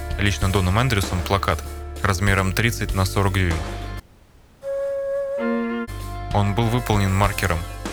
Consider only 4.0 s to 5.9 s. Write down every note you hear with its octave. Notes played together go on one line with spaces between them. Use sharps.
C#5
A#3 F4